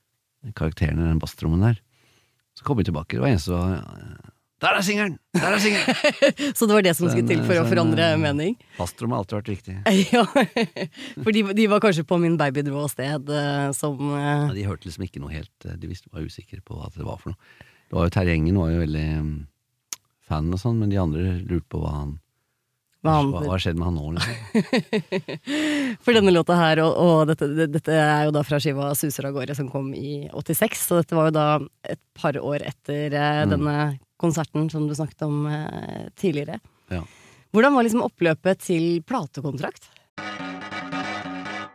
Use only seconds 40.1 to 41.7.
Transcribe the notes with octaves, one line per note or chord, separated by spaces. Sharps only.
G2
F2
G2
G2
F2
F2
G2
F2
G2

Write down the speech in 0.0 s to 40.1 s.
karakteren i den basstrommen der. Så kom vi tilbake, det var en som var eh, Der er singelen! Der er singelen! Så det var det som skulle til for å eh, forandre mening? Astrum har alltid vært viktig. Ja, for de, de var kanskje på min babydrå-sted eh, som eh, Ja, de hørte liksom ikke noe helt De visste, var usikre på hva det var for noe. Det var jo Terje Engen var jo veldig mm, fan og sånn, men de andre lurte på hva han hva han hva har skjedd med han nå, liksom? For denne låta her, og, og dette, dette er jo da fra skiva 'Suser av gårde', som kom i 86, så dette var jo da et par år etter Mm. denne konserten som du snakket om eh, tidligere. Ja. Hvordan var liksom oppløpet til platekontrakt?